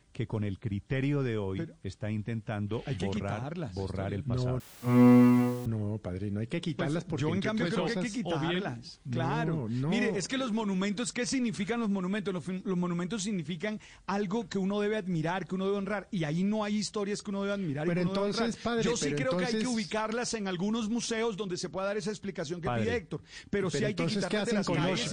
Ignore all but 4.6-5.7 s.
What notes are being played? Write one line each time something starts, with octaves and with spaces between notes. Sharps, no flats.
B2 B3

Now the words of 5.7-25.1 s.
No, no, padre, no hay que quitarlas pues, porque yo en cambio creo que hay que quitarlas. claro. Mire, es que los monumentos, ¿qué significan los monumentos? Los, monumentos significan algo que uno debe admirar, que uno debe honrar, y ahí no hay historias que uno debe admirar. Pero entonces, padre, yo sí creo que hay que ubicarlas en algunos museos donde se pueda dar esa explicación que pide Héctor, pero, sí hay que quitarlas de las calles